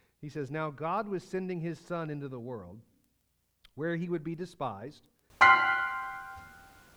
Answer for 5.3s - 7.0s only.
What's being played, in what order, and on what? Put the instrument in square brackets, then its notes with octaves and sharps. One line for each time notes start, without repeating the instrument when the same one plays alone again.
[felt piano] G5 C6 F6 F#6 B6 C7